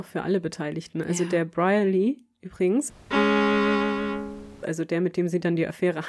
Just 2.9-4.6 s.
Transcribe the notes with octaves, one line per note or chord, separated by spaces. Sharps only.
G#3 C#4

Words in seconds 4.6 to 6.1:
also der, mit dem sie dann die Affäre